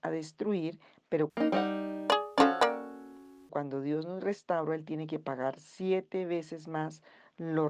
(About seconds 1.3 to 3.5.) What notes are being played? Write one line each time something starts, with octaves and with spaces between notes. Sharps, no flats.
A#3 D#4
G3 D#4 F#5
G#4 D5
F3 C#4 F#4 A4 D5
A#3 D5 G5